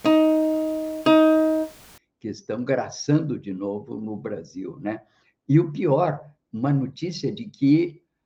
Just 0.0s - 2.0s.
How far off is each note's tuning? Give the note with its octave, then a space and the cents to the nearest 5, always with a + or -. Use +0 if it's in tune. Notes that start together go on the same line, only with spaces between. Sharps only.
D#4 +10
D#4 +20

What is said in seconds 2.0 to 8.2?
que estão graçando de novo no Brasil, né? E o pior, uma notícia de que